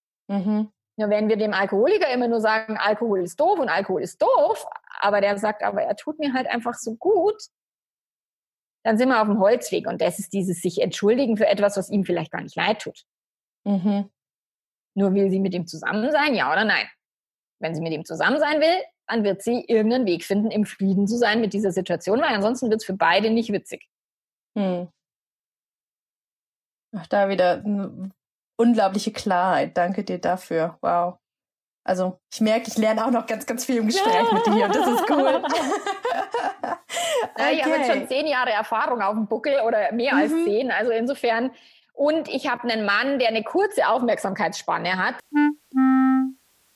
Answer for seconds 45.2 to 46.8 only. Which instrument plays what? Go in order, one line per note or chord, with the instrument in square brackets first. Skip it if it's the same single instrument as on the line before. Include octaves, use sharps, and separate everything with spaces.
[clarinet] D4
C4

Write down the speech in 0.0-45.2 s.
Mhm. Ja, wenn wir dem Alkoholiker immer nur sagen, Alkohol ist doof und Alkohol ist doof, aber der sagt, aber er tut mir halt einfach so gut, dann sind wir auf dem Holzweg. Und das ist dieses sich entschuldigen für etwas, was ihm vielleicht gar nicht leid tut. Mhm. Nur will sie mit ihm zusammen sein, ja oder nein? Wenn sie mit ihm zusammen sein will, dann wird sie irgendeinen Weg finden, im Frieden zu sein mit dieser Situation, weil ansonsten wird es für beide nicht witzig. Hm. Ach, da wieder eine unglaubliche Klarheit. Danke dir dafür. Wow. Also ich merke, ich lerne auch noch ganz, ganz viel im Gespräch mit dir und das ist cool. okay. Ich habe jetzt schon zehn Jahre Erfahrung auf dem Buckel oder mehr mhm. als zehn. Also insofern und ich habe einen Mann, der eine kurze Aufmerksamkeitsspanne hat.